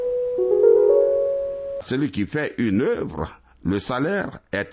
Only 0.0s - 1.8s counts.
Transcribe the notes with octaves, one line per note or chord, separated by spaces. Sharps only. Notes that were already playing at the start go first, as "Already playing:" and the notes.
Already playing: B4
F#4
G#4
A#4
B4
C#5